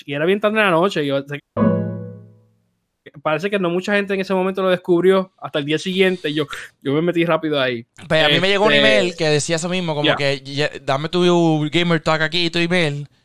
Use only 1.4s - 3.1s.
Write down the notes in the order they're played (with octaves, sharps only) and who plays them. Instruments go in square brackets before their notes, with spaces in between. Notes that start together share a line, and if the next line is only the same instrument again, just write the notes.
[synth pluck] A2 F3 G#3 B4 C#5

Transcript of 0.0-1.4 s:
Y era bien tarde en la noche. Y yo,